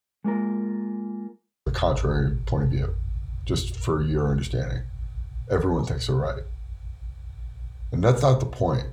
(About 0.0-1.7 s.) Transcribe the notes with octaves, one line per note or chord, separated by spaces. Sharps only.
G#3 A#3 F4 A#4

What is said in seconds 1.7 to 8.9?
a contrary point of view. Just for your understanding, everyone thinks they're right. And that's not the point.